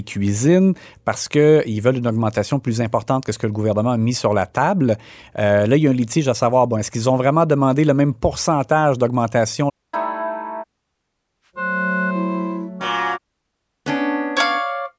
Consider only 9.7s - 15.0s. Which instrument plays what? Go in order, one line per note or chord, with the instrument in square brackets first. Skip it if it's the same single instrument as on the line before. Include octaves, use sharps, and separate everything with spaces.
[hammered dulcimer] G3 A3 D#4 E4
[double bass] F#3 A3 [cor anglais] C5 [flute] F#6
[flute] E4
[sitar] A#2 F#3 [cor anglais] C#4 [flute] D6
[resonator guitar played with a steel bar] B3 C#4 D4
[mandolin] C#5 D5 F5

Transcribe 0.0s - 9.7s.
cuisines, parce qu'ils veulent une augmentation plus importante que ce que le gouvernement a mis sur la table. Euh, là, il y a un litige à savoir, bon, est-ce qu'ils ont vraiment demandé le même pourcentage d'augmentation?